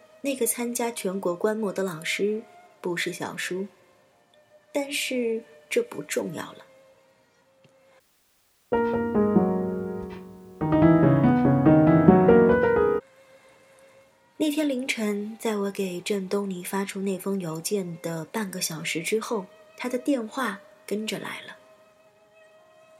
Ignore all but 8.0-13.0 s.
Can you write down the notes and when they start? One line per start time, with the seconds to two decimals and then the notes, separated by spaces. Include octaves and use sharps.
8.72 A#3 A#4
8.93 A#3 A#4
9.15 G#3 G#4
9.35 F#3 F#4
10.61 D#3 D#4
10.72 D#4
10.82 E3 E4
11.03 C#3 C#4
11.23 B3
11.45 C#3 C#4
11.66 D#3 D#4
11.87 E3 E4
12.08 F#3 F#4
12.28 A#3 A#4
12.49 B4
12.63 A#4
12.76 G#4